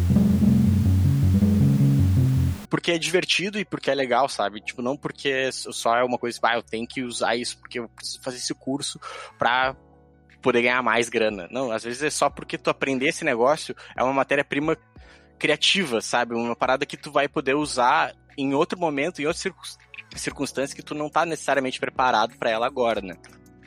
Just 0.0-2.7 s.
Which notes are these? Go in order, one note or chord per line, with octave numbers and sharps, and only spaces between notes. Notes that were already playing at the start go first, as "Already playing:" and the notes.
Already playing: F2
C3 G3
F#3 G#3
F2
G3 A3
C3
F#2
F#2
C#3
F#2
G3
F#2 F#3 G#3
C#3
C#3
F#2
C3
F2